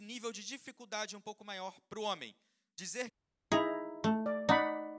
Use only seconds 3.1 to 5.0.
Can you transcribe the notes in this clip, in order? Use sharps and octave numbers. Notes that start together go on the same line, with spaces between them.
D#4 E4 G#4 A#5
A3
D5
D#4 D5 F#5 B5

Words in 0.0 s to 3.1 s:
nível de dificuldade um pouco maior para o homem. Dizer